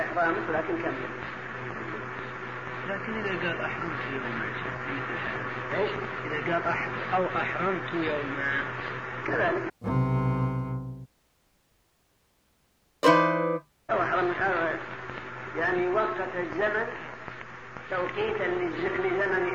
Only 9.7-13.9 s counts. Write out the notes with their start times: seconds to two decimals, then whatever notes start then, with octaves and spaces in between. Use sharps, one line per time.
9.82 B1 C3
13.03 E3 D#4 B4 C5 D5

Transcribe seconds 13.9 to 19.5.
أو أحرمت يعني وقت الزمن توقيتا لزمن